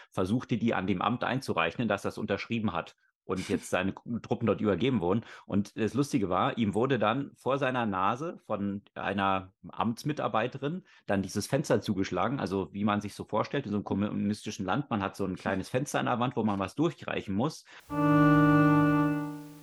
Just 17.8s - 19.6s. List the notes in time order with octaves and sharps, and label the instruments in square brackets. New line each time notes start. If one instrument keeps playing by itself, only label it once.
[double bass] D#3 D4